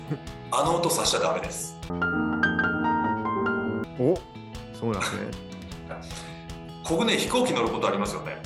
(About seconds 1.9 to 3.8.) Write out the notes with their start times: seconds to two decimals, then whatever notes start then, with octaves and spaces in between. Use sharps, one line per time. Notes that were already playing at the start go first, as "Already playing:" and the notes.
Already playing: F2
2.02 F6
2.12 D#3 A#3
2.33 F6
2.43 F2 G6
2.59 G6
2.64 F6
2.74 D#3 A#3
2.84 A#5
3.04 A2 A#5
3.25 C6
3.35 G3 A#3
3.46 F6
3.66 A2